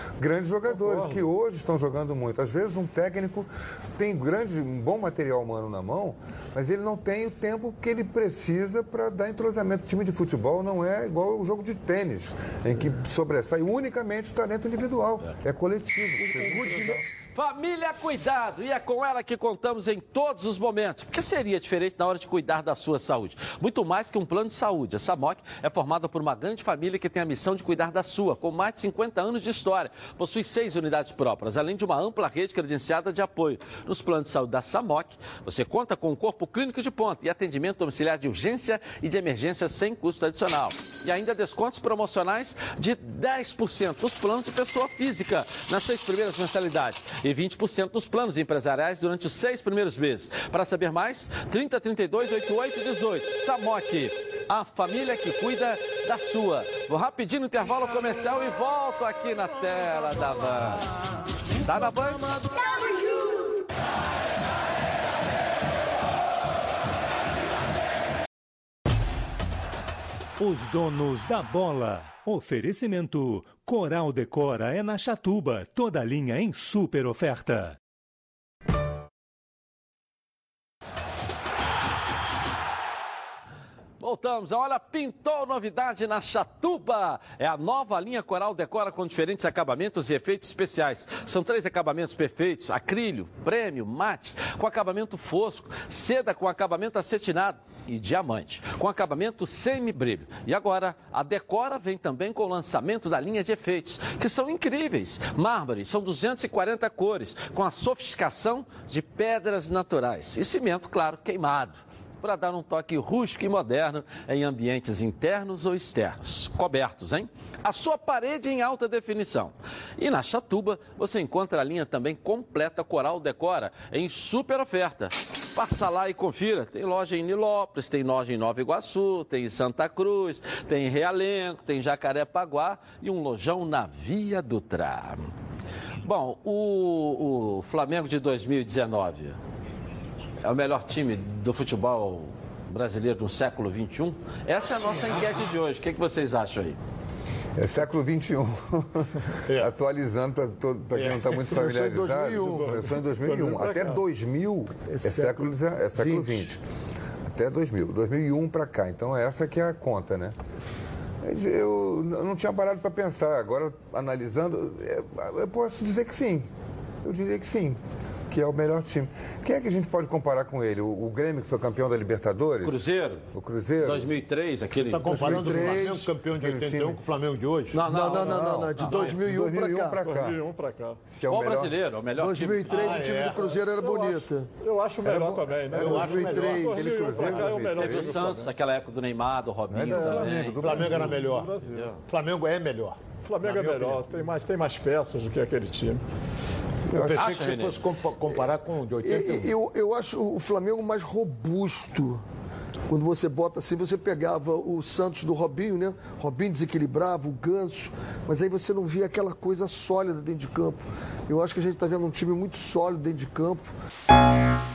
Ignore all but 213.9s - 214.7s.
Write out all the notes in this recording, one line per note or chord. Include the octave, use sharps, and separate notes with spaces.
B1 G#5